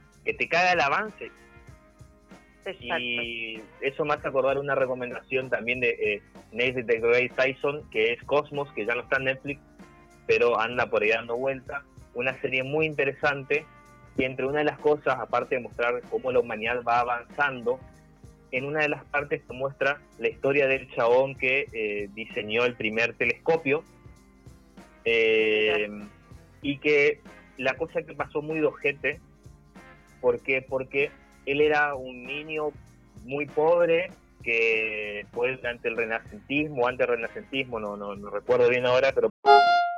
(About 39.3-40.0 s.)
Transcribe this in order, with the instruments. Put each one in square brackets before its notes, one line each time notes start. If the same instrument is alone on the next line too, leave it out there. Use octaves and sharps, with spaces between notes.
[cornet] G#4 [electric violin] F5